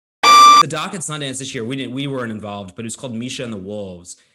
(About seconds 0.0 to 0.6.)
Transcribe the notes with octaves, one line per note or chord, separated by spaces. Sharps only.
D6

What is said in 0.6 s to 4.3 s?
a doc at Sundance this year. We didn't we weren't involved, but it was called Misha and the Wolves,